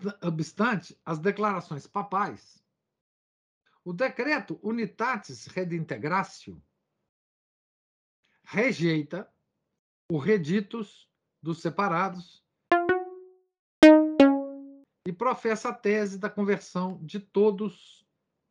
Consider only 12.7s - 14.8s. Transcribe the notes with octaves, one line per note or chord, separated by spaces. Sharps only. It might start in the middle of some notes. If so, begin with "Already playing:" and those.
F4
F#4
D#4
C#4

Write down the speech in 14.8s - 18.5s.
e professa a tese da conversão de todos